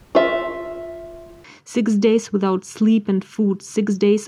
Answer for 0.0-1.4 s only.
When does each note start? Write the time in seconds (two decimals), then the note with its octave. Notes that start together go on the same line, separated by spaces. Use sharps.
0.15 F4 E5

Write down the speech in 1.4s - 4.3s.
six days without sleep and food, six days